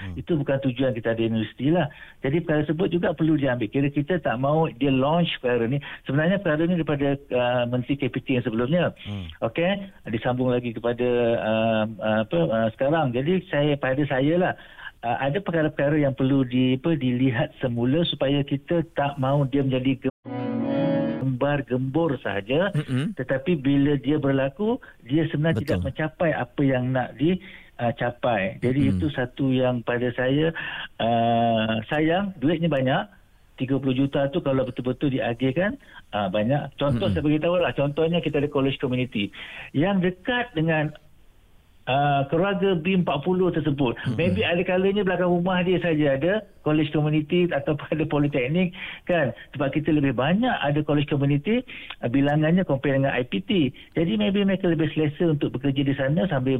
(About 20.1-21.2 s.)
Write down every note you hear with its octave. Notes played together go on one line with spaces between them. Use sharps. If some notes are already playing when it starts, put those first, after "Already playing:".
B2 B3 C#4
A#2
C#3 C#4 D#4
E3
A#3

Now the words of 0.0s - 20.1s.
Mm. Itu bukan tujuan kita di universiti lah. Jadi perkara tersebut juga perlu diambil. Kira kita tak mau dia launch perkara ni. Sebenarnya perkara ni daripada uh, Menteri KPT yang sebelumnya. Hmm. Okey, disambung lagi kepada uh, uh, apa uh, sekarang. Jadi saya pada saya lah uh, ada perkara-perkara yang perlu di apa dilihat semula supaya kita tak mau dia menjadi